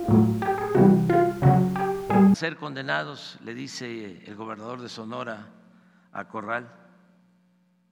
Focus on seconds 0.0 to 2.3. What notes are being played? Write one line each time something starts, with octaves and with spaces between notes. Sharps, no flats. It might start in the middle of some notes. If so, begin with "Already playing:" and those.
Already playing: F4
A2 F#3
G4
G#4
C3 E3 G3 F#4
F4
C#3 F#3 F#4
G4
A#2 G3 G#4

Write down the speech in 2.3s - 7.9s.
ser condenados, le dice el gobernador de Sonora a Corral,